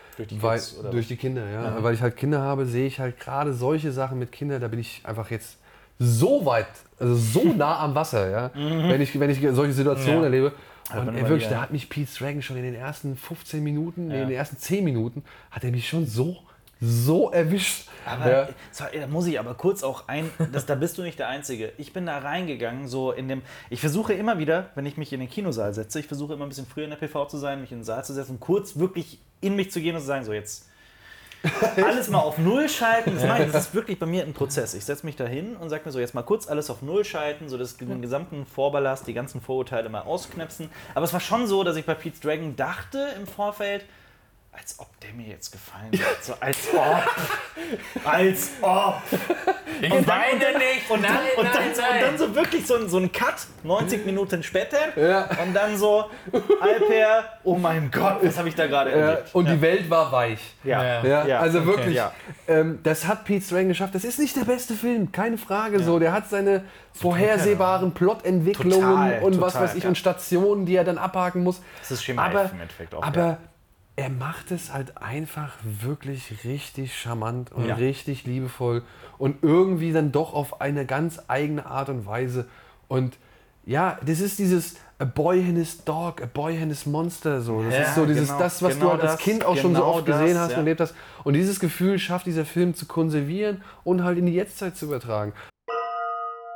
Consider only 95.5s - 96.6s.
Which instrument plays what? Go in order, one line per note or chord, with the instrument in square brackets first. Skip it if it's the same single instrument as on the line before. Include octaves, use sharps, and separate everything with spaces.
[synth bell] A#4 F5 D#6 F6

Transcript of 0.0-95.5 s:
Durch die weil, Kids, oder durch die Kinder, ja. Weil ich halt Kinder habe, sehe ich halt gerade solche Sachen mit Kindern, da bin ich einfach jetzt so weit, also so nah am Wasser, ja, wenn, ich, wenn ich solche Situationen Ja. erlebe. Und immer wirklich, da hat mich Pete's Dragon schon in den ersten 15 Minuten, Ja. in den ersten 10 Minuten, hat er mich schon so, so erwischt. Aber ja. zwar, da muss ich aber kurz auch ein, das, da bist du nicht der Einzige. Ich bin da reingegangen, so in dem, ich versuche immer wieder, wenn ich mich in den Kinosaal setze, ich versuche immer ein bisschen früher in der PV zu sein, mich in den Saal zu setzen, kurz wirklich in mich zu gehen und zu sagen, so jetzt alles mal auf Null schalten. Das, mache ich, das ist wirklich bei mir ein Prozess. Ich setze mich da hin und sage mir so, jetzt mal kurz alles auf Null schalten, so das, den gesamten Vorballast, die ganzen Vorurteile mal ausknäpsen. Aber es war schon so, dass ich bei Pete's Dragon dachte im Vorfeld, als ob der mir jetzt gefallen hat. So als ob. als ob. Ich Und dann, weine und dann, nicht. und dann, Nein, und dann, nein, so, nein. und dann so wirklich so ein, so ein Cut, 90 Minuten später. Ja. Und dann so, Alper, oh mein Gott, was habe ich da gerade Ja, erlebt? und ja. die Welt war weich. ja. Ja. Ja, also okay, wirklich, ja. ähm, das hat Pete's Dragon geschafft. Das ist nicht der beste Film, keine Frage. So, der hat seine vorhersehbaren Plotentwicklungen Total, und was total, weiß ich ja. und Stationen, die er dann abhaken muss. Das ist Schema aber, F im Endeffekt auch, Aber ja. Er macht es halt einfach wirklich richtig charmant und Ja. richtig liebevoll und irgendwie dann doch auf eine ganz eigene Art und Weise. Und ja, das ist dieses A Boy and his Dog, A Boy and his Monster. So. Das Ja, ist so dieses, genau, das, was genau du halt als das, Kind auch schon so genau oft gesehen das, hast ja. und erlebt hast. Und dieses Gefühl schafft dieser Film zu konservieren und halt in die Jetztzeit zu übertragen.